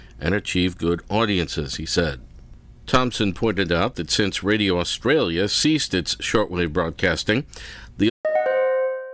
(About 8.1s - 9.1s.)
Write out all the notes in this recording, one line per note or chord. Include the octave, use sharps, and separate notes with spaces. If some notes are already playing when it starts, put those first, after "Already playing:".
D#5
F#5
C5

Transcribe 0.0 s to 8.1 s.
and achieve good audiences, he said. Thompson pointed out that since Radio Australia ceased its shortwave broadcasting, the